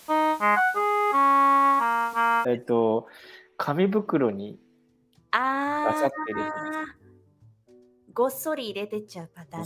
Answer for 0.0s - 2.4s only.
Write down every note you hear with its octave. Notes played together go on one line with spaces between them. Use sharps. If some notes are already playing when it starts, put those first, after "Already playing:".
D#4
G#3
F#5
G#4
C#4
A#3
A#3